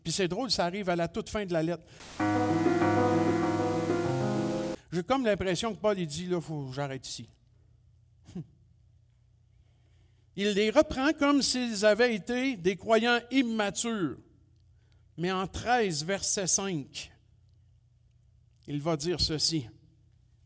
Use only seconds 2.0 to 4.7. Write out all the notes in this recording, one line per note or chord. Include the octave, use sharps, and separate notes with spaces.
G#2
B3
E3
F4
G#2
B3
E3
F4
G#2
B3
E3
F4
C3
G#3
E3
C4